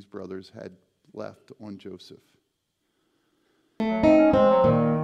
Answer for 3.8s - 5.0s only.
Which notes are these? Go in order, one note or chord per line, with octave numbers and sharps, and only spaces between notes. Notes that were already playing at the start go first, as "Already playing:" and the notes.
Already playing: A3
F#3
C4 D#4
C#4
G#3 C4
F#3
A#2 D#3